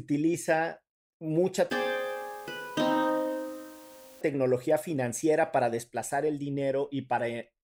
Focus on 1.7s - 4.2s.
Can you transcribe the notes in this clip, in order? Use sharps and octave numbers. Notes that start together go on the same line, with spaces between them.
G#4 C5 D5 G5
B4
C4 D#4